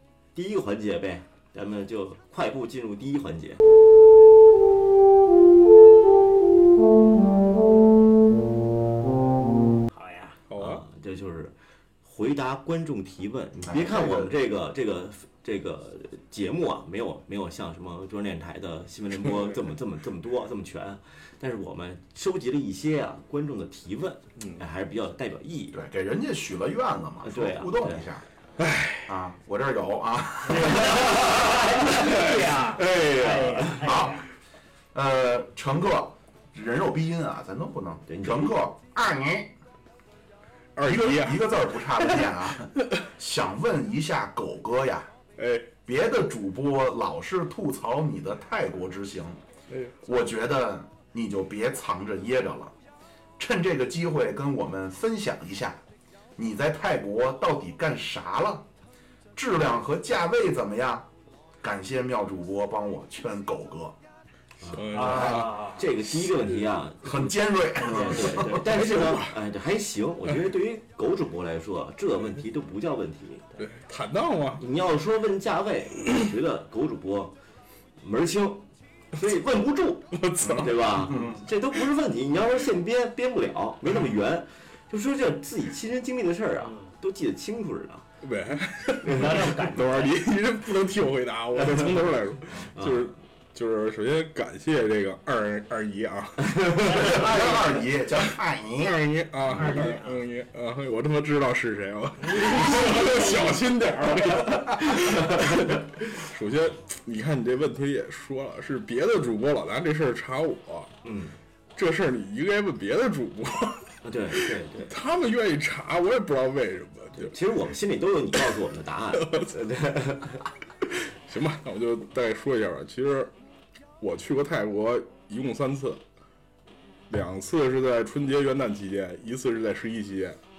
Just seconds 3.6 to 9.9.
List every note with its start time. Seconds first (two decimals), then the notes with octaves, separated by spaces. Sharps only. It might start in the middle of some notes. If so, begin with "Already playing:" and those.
Already playing: A4
4.53 G4
5.28 F4
5.66 A4
6.03 G4
6.40 F4
6.78 A3
7.16 G3
7.55 A3
8.30 A#2
9.04 C3
9.42 A#2